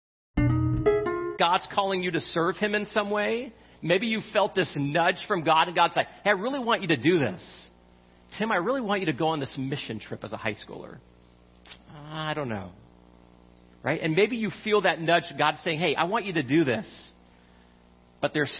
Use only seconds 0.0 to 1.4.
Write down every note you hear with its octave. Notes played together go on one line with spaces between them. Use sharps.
F2 B2 D4
D#4
C#3 E4
G#4 E5
F4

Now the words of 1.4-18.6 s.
God's calling you to serve Him in some way. Maybe you felt this nudge from God and God's like, hey, I really want you to do this. Tim, I really want you to go on this mission trip as a high schooler. I don't know. Right? And maybe you feel that nudge, God saying, hey, I want you to do this. But there's